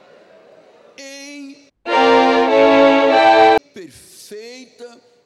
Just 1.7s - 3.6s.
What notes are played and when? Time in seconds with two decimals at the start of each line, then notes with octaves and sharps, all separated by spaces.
1.88 C4 F4 A#4 D5
2.49 C#4 E4 A4 C#5
3.10 E4 A4 D5 G5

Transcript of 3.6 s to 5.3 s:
perfeita